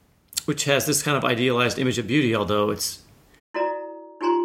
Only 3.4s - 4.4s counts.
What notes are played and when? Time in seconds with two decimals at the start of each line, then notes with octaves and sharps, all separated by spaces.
3.54 E4 F#4 A4 D5 A#5
4.21 D#4 F4 G4 G#5 A#5 C6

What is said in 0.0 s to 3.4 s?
which has this kind of idealized image of beauty, although it's